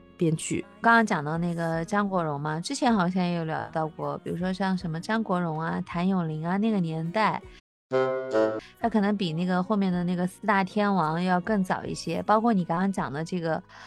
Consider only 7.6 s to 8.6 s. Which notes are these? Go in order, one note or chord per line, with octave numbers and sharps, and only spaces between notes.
C3
A2